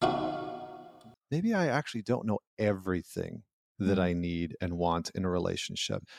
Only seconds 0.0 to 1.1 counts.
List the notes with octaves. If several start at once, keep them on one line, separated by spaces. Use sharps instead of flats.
C4 D#4 F4 F#4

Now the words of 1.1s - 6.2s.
maybe I actually don't know everything that mm. I need and want in a relationship.